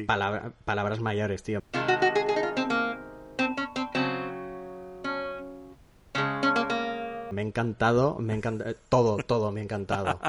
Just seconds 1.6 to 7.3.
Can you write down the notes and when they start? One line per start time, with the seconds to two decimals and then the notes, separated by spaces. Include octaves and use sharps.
1.73 C3 D#3 G#3 F4
1.88 F#4
2.02 F#4
2.15 G#4
2.28 G#4
2.36 D#4
2.43 F4
2.57 C4
2.70 A#3
3.39 C4
3.57 C#4
3.76 C4
3.95 C#3 F#3 C4
5.04 C#4
6.15 C#3 G#3 C#4
6.43 C#4
6.56 A#3
6.70 A#3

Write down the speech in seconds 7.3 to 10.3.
Me ha encantado, me ha encantado. Todo, todo me ha encantado.